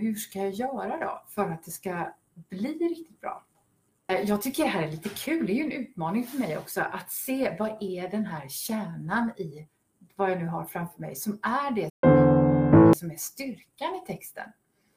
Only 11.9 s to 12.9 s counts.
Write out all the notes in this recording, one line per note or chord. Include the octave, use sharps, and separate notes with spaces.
E2 D3 C5
A2 E3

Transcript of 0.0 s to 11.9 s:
hur ska jag göra då för att det ska bli riktigt bra. Eh, jag tycker det här är lite kul. Det är ju en utmaning för mig också att se vad är den här kärnan i vad jag nu har framför mig som är det